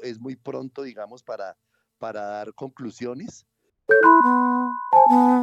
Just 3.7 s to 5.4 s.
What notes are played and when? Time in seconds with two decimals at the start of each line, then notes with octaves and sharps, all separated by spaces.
3.89 A4 C#5 G6
4.03 E4 B5 C6 F#6
4.23 B3
4.93 C5 G#5 A5
5.08 B3